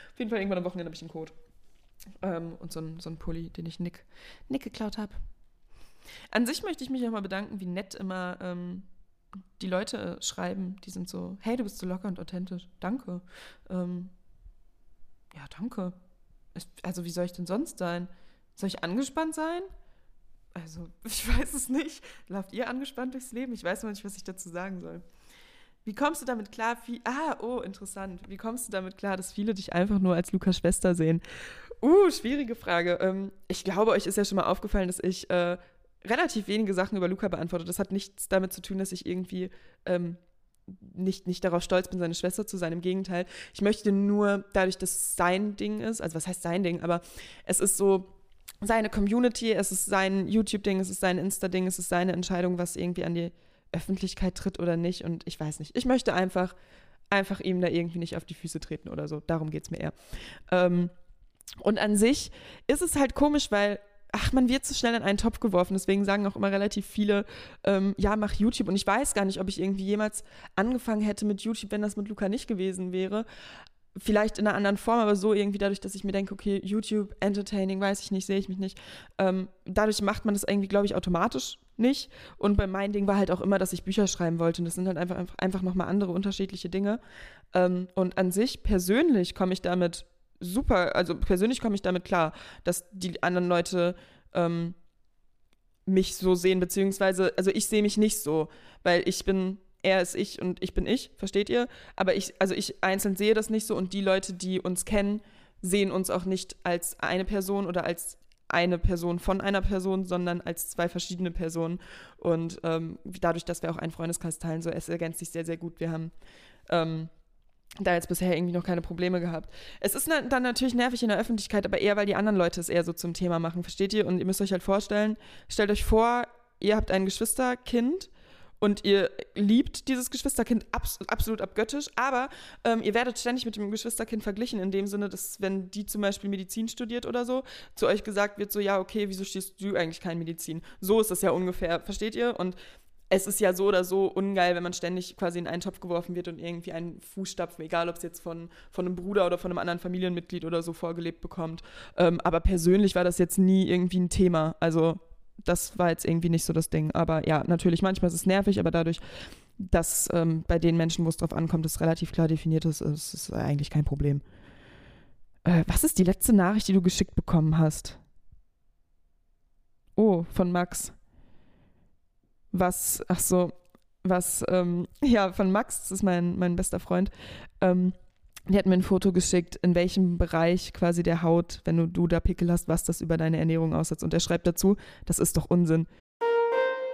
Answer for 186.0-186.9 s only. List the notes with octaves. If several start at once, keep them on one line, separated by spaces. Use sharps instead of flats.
A#4
C5